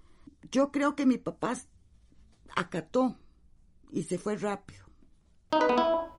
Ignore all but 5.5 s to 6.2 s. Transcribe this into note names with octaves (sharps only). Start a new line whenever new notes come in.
D#4
B4
B3
E4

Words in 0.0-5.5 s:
Yo creo que mi papá acató y se fue rápido.